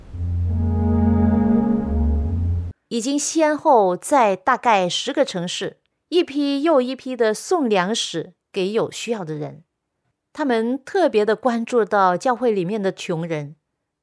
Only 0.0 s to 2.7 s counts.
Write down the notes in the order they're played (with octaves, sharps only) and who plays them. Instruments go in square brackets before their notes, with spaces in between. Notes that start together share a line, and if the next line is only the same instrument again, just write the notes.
[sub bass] F2
[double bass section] C#3 G#3 A#3
[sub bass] D2
F2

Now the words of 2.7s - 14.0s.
已经先后在大概十个城市，一批又一批的送粮食。给有需要的人，他们特别的关注到教会里面的穷人，